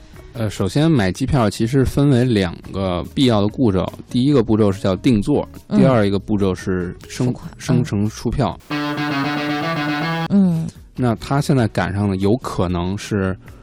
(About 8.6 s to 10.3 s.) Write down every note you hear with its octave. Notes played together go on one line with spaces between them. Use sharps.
D3
D3
C#3
D3
D3
D3
E3
D3
D3
E3